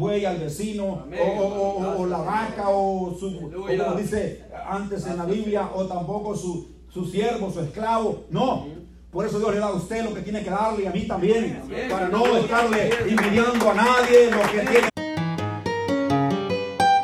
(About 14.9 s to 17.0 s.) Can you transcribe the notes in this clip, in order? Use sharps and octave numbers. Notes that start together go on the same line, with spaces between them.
D#4
E3
G#2
A#4
C#4
C#3
G3
B4
G5